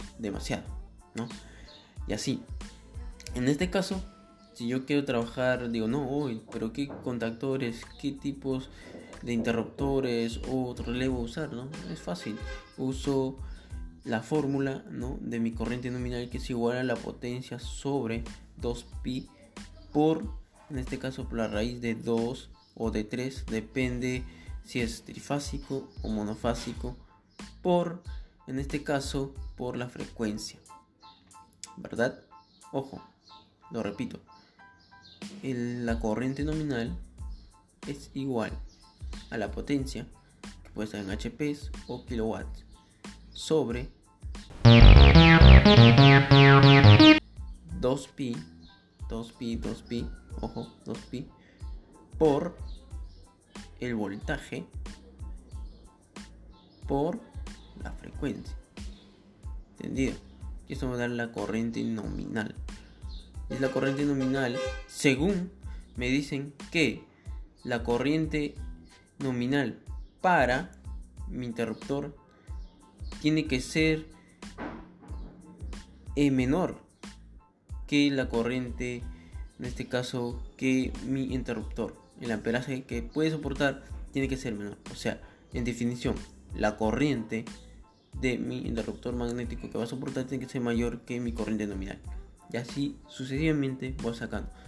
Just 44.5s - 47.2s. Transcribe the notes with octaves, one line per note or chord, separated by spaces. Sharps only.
A#2
G1
C#2
E3
C2
G#3
A#2
C#3
C#3
C#3
G#2
D#4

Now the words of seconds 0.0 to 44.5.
demasiado. ¿no? Y así. En este caso, si yo quiero trabajar, digo, no, hoy, pero qué contactores, qué tipos de interruptores o relevo usar, ¿no? Es fácil. Uso la fórmula, ¿no? De mi corriente nominal que es igual a la potencia sobre 2pi por, en este caso, por la raíz de 2 o de 3, depende si es trifásico o monofásico, por, en este caso, por la frecuencia. ¿Verdad? Ojo, lo repito, la corriente nominal es igual a la potencia, que puede estar en HP o kilowatts, sobre